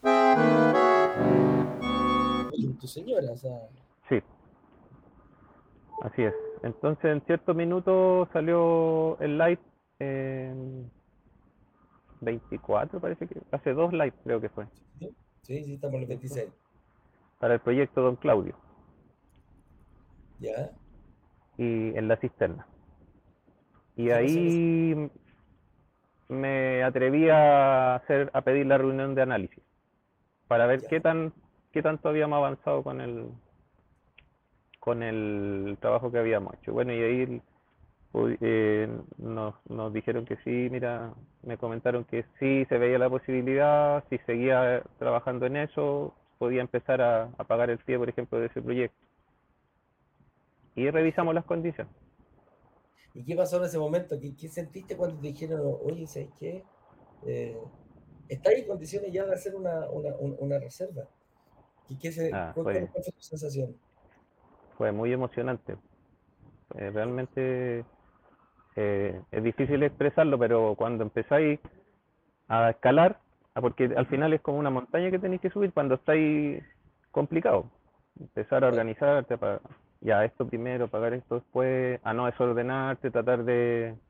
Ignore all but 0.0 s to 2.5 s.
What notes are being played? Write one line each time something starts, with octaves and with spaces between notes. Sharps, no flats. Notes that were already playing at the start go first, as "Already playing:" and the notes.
C4 G#4 E5 G5
D#3 A3 A#3 B4
F#4 G#4 C#5 E5
D2 G2 B2
D2 B3 C#6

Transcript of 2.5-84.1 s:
con tu señora. O sea. Sí, así es. Entonces en cierto minuto salió el live en 24, parece que hace dos live creo que fue. Sí, sí, estamos en el 26. Para el proyecto Don Claudio. ¿Ya? Y en la cisterna. Y ahí me atreví a hacer, a pedir la reunión de análisis para ver qué tan qué tanto habíamos avanzado con el con el trabajo que habíamos hecho. Bueno, y ahí eh, nos, nos dijeron que sí, mira, me comentaron que sí se veía la posibilidad, si seguía trabajando en eso, podía empezar a, pagar el pie, por ejemplo, de ese proyecto. Y revisamos las condiciones. ¿Y qué pasó en ese momento? ¿Qué, sentiste cuando te dijeron, oye, ¿sabes qué? Eh, ¿Estás en condiciones ya de hacer una, una, una reserva? ¿Y qué se, ah, fue, tu sensación? Fue muy emocionante. realmente eh, es difícil expresarlo, pero cuando empezáis a escalar, ah, porque al final es como una montaña que tenéis que subir cuando estáis complicado. Empezar a organizarte para ya esto primero, pagar esto después, a no desordenarte, tratar de,